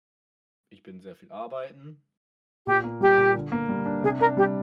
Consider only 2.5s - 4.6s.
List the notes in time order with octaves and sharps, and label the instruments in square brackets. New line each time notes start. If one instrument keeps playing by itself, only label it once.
[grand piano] A#2 [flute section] G4
[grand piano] A#3
[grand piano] G3 [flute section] G4
[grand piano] A#2
D3
A#3
G3
D4
[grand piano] C3 [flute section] G#4
[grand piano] D4 [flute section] A#4
[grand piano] G3 [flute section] G4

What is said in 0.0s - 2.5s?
ich bin sehr viel arbeiten.